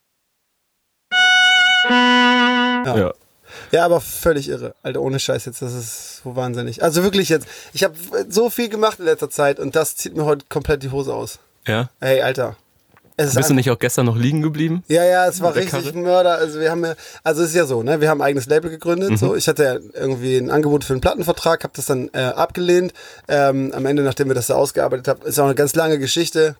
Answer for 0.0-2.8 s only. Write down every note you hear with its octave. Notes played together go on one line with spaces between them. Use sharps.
F#5
B3